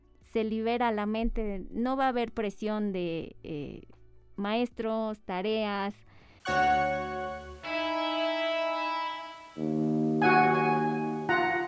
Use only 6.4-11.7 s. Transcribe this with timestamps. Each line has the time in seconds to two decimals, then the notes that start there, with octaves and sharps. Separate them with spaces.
6.45 D2 F#4 C#5 F#5 C#6 F#6
7.65 D#4 E4 E5 G#5
9.58 D#2
10.22 F#4 F#5 G#5
10.55 G#5
11.29 F4 F#5 A#5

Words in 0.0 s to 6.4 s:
se libera la mente, no va a haber presión de eh, maestros, tareas,